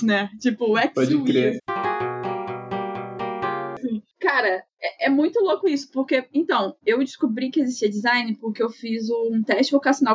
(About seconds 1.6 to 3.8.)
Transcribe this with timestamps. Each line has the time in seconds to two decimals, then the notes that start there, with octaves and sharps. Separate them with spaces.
1.68 F4 G4
1.75 G3 A#3
1.83 F#4 G#4
2.00 B2
2.23 G3 A#3
2.47 B2
2.71 G3 A#3
2.95 B2
3.19 G3 A#3
3.42 C#3 F4 G4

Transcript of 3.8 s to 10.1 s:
assim. Cara, é, é, muito louco isso, porque, então, eu descobri que existia design porque eu fiz um teste vocacional